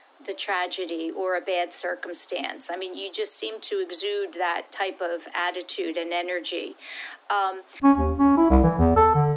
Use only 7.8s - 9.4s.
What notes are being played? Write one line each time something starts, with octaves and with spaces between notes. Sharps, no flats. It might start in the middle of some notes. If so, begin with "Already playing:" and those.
C#4
D#2
C#4
E4
C2
E3
E2
A4
D3